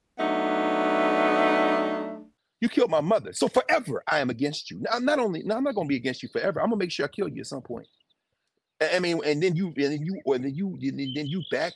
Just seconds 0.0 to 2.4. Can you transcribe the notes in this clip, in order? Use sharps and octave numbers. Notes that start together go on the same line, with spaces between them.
F#3 A3 B3 D4 D#4